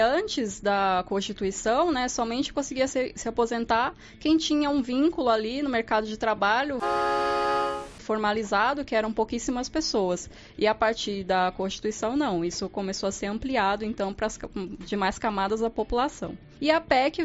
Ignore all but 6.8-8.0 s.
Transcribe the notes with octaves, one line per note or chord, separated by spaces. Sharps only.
C#4 F4 G#4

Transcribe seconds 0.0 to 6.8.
antes da Constituição, né, somente conseguia se, se, aposentar quem tinha um vínculo ali no mercado de trabalho